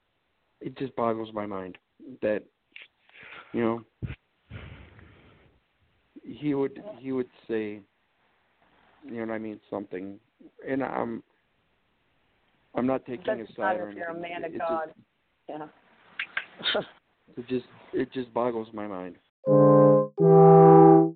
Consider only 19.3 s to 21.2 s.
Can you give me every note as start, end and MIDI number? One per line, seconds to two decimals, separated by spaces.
19.47 20.01 50
19.47 20.01 56
19.47 20.01 72
20.21 21.04 52
20.21 21.04 67